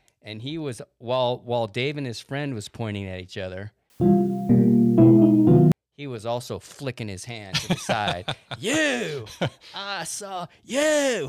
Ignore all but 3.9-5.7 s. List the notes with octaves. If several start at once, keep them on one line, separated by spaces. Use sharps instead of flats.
C3 E3 G3 F4
B2 G3 A#3
B2 G#3 B3 E4
D#4
C3 D#3 F#3 B3 F4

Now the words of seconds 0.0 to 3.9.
And he was while while Dave and his friend was pointing at each other,